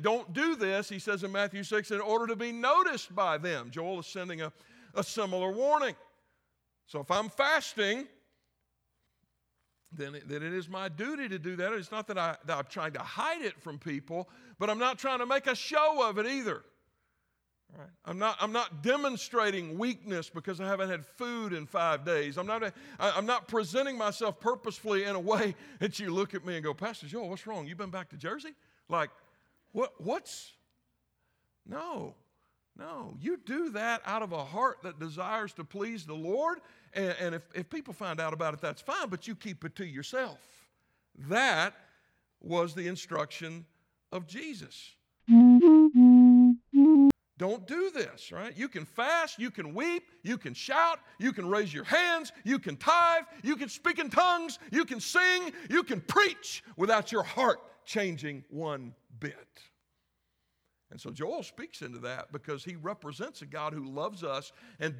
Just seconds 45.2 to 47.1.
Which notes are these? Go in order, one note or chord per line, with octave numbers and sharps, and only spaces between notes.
A#3
B3
F4
D#4
B3
C#4
D#4
C#4